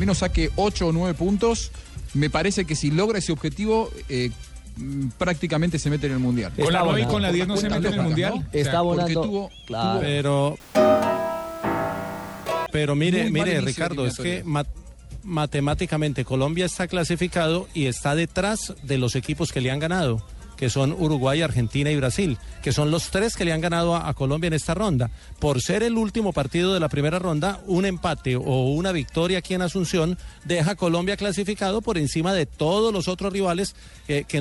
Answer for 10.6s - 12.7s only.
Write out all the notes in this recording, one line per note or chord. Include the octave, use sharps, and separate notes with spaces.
F#2 A2 F#3 C4 D#5
E4 A#5
A1 E2 G2
F#3 E4 B4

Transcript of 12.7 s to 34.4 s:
pero mire, mire, Ricardo, es que matemáticamente Colombia está clasificado y está detrás de los equipos que le han ganado, que son Uruguay, Argentina y Brasil, que son los tres que le han ganado a, a Colombia en esta ronda. Por ser el último partido de la primera ronda, un empate o una victoria aquí en Asunción deja a Colombia clasificado por encima de todos los otros rivales eh, que